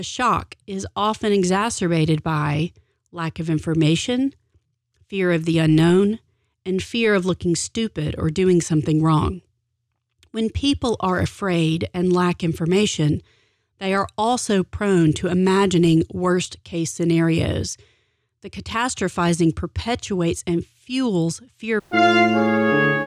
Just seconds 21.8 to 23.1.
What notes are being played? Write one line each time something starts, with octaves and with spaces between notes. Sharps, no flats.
A2 F4 F5
G#4 C#5
D3